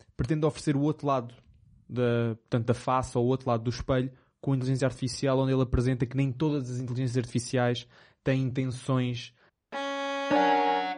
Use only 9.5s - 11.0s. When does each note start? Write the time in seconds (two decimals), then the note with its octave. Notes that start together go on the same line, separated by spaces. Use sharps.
9.73 C#4
10.31 D4 A#4 C#5 F#5 G#5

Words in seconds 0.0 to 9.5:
pretende oferecer o outro lado da, portanto, da face ou o outro lado do espelho com a inteligência artificial, onde ele apresenta que nem todas as inteligências artificiais têm intenções,